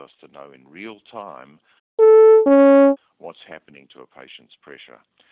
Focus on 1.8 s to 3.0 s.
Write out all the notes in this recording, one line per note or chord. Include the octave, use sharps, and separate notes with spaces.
A4
C#4